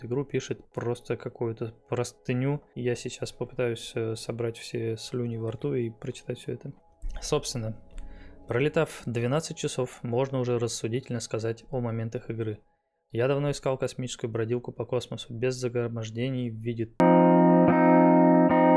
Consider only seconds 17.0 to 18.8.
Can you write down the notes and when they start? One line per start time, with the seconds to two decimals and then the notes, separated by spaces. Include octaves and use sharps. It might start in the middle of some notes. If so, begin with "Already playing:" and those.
Already playing: F3 C4 D#4
17.68 F3 C4 D#4
18.49 F3 C4 D#4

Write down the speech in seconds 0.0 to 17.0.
игру, пишет просто какую-то простыню. Я сейчас попытаюсь э, собрать все слюни во рту и прочитать все это. Собственно, пролетав 12 часов, можно уже рассудительно сказать о моментах игры– я давно искал космическую бродилку по космосу, без загромождений в виде